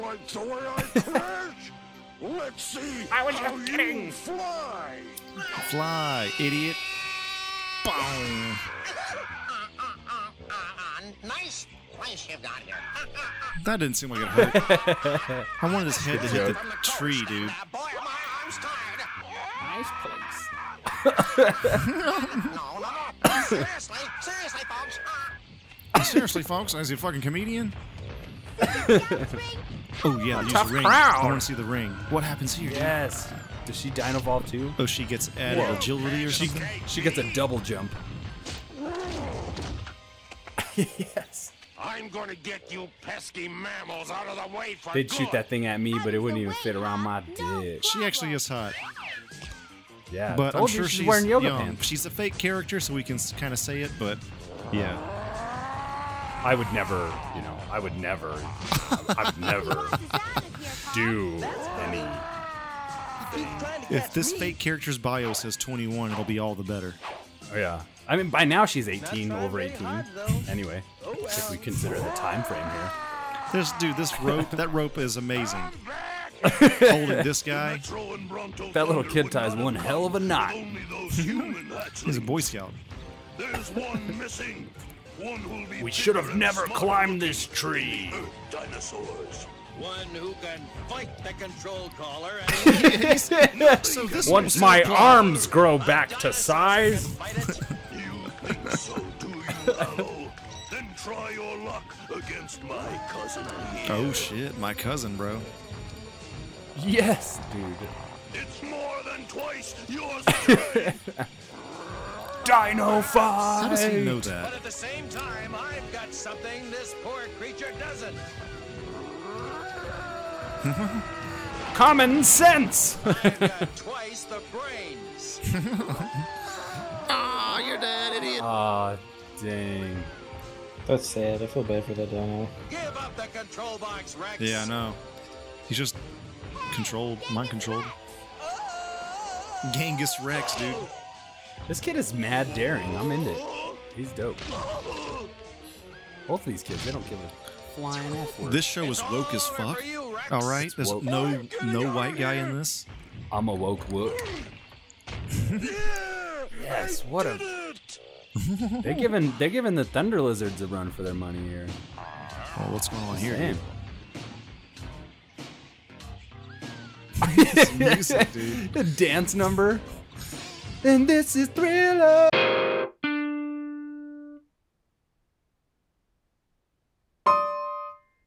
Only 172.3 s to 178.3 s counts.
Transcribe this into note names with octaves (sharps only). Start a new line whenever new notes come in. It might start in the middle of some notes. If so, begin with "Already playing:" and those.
F4 G4 G#4 A#4 C5 D#5
D4
D5 C6 D#6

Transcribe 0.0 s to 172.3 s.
like the way I crash? Let's see I was how just you kidding. fly. Fly, idiot. Boom. Nice place you've got here. That didn't seem like it hurt. I wanted his head to hit the tree, dude. Boy, my arms tired. Nice place. No, no, no. seriously, seriously, folks. Uh, Seriously, folks, is he a fucking comedian? oh yeah, use Tough the ring. crowd. I want to see the ring. What happens here? Yes. Does she Dino Evolve too? Oh, she gets added Whoa. agility or She, something. she gets a double jump. yes. I'm gonna get you pesky mammals out of the way for They'd good. shoot that thing at me, but it wouldn't even fit around my dick. She actually is hot. Yeah, but I'm sure she's she's wearing yoga young. pants. She's a fake character, so we can kind of say it. But yeah, I would never, you know, I would never, I would never do any. if this fake character's bio says 21, it'll be all the better. Oh yeah, I mean by now she's 18, over 18. Anyway, if we consider the time frame here. This dude, this rope, that rope is amazing. Holding this guy, That little kid ties one hell of a knot. he's a Boy Scout. There's one missing. One who'll be We should have never climbed this tree. Dinosaurs. One who can fight the control collar and so this Once my arms grow back to size. Think so, do you, Allo? then try your luck against my cousin here. Oh shit, my cousin, bro. Yes, dude. It's more than twice your strength. Dino fight. How does he know But that? at the same time, I've got something this poor creature doesn't. Common sense. I've got twice the brains. Ah, you're dead, idiot. Aw, dang. That's sad. I feel bad for that dino. Give up the control box, Rex. Yeah, I know. He's just controlled, mind controlled. Genghis Rex, dude. This kid is mad daring. I'm into it. He's dope. Both of these kids, they don't give a flying F word. This show is woke as fuck. All right, there's no no white guy in this. I'm a woke wook. yes, what a. they're giving they're giving the Thunder Lizards a run for their money here. Oh, what's going on here? Damn. Music, dude. The dance number. And this is Thriller.